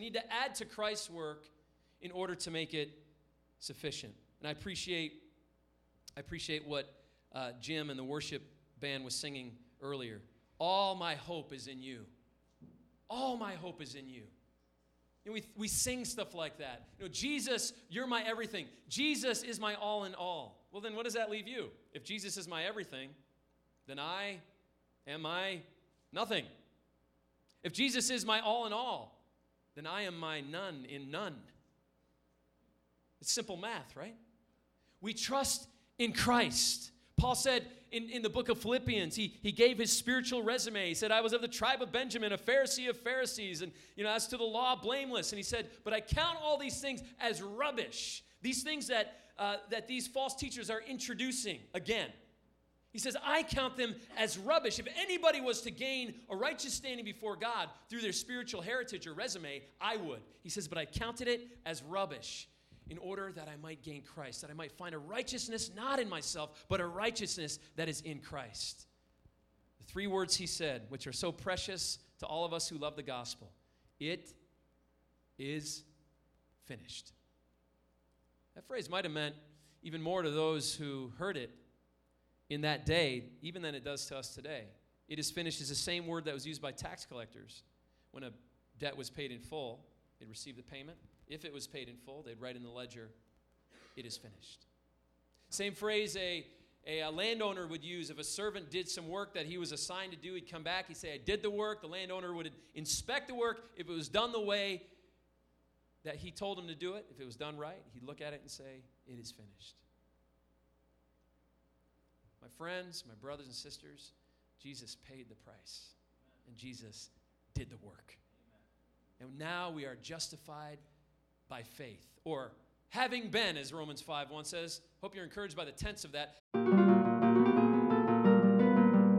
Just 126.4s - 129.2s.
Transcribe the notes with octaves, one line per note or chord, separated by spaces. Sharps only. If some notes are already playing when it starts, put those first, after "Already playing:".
A#2 G4
F#4
G3
F4
A#2 F#4
A#2
A#2 G4
B3 F#4
G4
A#2 G#4
B3
A#2 A4
A#2
G3 A#4
G3
B3 B4
A#2
G3